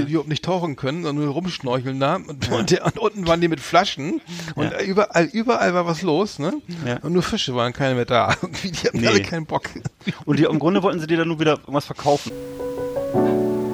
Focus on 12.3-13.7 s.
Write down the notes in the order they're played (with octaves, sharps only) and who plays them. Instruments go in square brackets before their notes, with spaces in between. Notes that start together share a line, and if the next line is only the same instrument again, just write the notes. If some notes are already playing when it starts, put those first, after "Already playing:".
Already playing: [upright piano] C#3 B4
B4
B4
C#5
B2 F#3 A3 D4